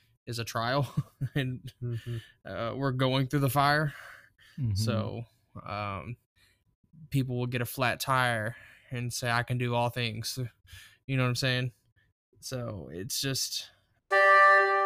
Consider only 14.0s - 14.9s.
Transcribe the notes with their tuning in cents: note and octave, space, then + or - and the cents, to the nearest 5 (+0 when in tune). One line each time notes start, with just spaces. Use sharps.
G4 +0 D5 +5